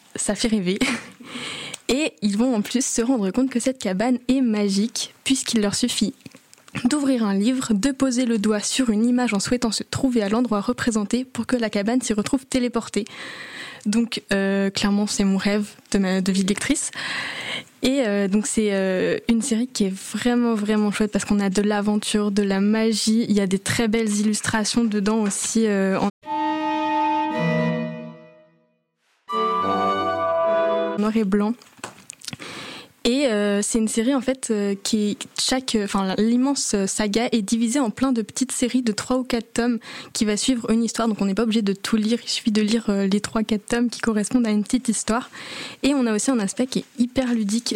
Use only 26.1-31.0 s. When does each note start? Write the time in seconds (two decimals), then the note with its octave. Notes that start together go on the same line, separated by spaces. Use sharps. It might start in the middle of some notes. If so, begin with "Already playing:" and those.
26.27 D#4 A5
26.60 A5
27.32 E3 A#3 B4 D#5
29.29 F#3 A3 B5 D6
29.62 G2 F#5
30.00 E4
30.43 G3 G#3 B4